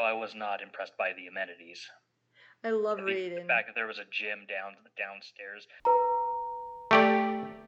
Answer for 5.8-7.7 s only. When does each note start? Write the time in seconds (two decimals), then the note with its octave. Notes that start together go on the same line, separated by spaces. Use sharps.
5.85 B4 A#5
6.91 A3 G4 D5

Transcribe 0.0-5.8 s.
I was not impressed by the amenities. I love reading. The fact that there was a gym down downstairs